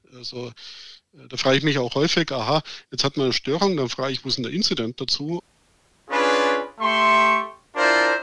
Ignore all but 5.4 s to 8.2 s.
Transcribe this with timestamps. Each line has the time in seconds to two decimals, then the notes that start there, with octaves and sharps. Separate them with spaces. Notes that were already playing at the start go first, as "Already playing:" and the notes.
6.10 C#4 D4 F4 G#4 B4
6.80 A3 G4 E5 C6 C#6
7.76 D4 E4 F4 A#4 C5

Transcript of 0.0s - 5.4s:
Also da frage ich mich auch häufig, aha, jetzt hat man eine Störung, dann frage ich, wo ist denn der Incident dazu?